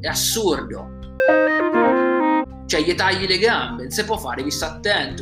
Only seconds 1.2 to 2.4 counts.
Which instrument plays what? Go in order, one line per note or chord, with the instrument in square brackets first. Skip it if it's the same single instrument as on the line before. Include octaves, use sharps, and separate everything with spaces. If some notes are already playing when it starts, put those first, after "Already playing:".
Already playing: [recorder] C5
[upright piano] D#4
[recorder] D#5
F4
[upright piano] A#3 [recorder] F4
[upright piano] C4 [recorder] D#4
[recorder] F4
D#4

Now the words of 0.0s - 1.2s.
È assurdo.